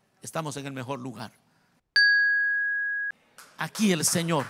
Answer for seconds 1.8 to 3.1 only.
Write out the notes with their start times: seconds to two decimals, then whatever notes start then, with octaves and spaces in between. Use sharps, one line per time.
1.96 G#6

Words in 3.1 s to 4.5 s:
Aquí el Señor.